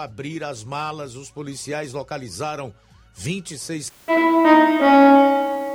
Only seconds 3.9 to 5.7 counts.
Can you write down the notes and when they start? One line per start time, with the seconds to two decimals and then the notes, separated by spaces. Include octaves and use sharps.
4.08 E4
4.45 D#4
4.81 C#4